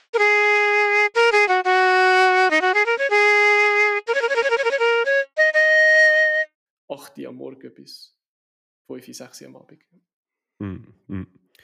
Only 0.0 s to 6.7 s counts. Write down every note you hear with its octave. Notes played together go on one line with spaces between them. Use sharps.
A#4
G#4
A#4
G#4
F#4
F#4
D#4
F#4
G#4
A#4
C#5
G#4
A#4
C#5
A#4
C#5
A#4
C#5
A#4
C#5
A#4
C#5
A#4
C#5
D#5
D#5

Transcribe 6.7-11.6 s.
8 Uhr am Morgen bis 5, 6 Uhr am Abend. Mm, mm.